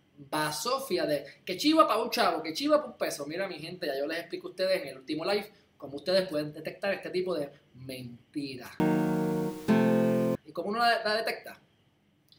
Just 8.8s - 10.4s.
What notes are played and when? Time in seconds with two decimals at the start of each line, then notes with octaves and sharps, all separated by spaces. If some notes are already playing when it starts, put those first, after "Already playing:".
Already playing: D#3 F#3 A#3 D#4
9.68 C3 F3 A3